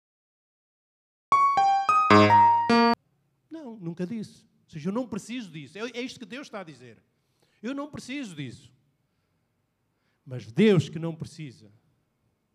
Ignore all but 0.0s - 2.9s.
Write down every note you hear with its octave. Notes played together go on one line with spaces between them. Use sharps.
C#6
G5
D#6
G#2
A#5
A#3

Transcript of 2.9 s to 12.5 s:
Não, nunca disse. Seja, eu não preciso disso. É, é isto que Deus está a dizer. Eu não preciso disso. Mas Deus que não precisa,